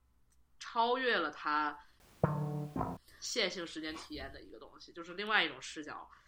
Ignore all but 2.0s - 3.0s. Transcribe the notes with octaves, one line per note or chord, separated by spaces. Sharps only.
D3 D#3 F#3
D#1 F2 F3 C4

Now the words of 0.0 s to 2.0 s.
超越了他